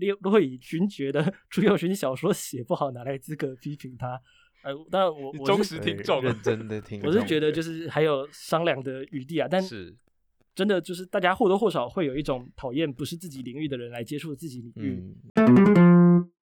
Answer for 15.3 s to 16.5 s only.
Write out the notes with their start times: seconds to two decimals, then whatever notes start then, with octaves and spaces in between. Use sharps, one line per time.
15.37 A3
15.47 B2
15.56 G3
15.66 G#3
15.75 F3